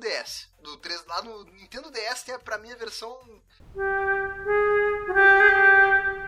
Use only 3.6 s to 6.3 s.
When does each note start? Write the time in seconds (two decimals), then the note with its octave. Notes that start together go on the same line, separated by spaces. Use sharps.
3.76 G4
4.45 G#4
5.07 F#4
5.14 G4
5.40 G#4
5.49 G4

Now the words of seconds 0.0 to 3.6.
DS. Do 3, lá no Nintendo DS tem pra mim a versão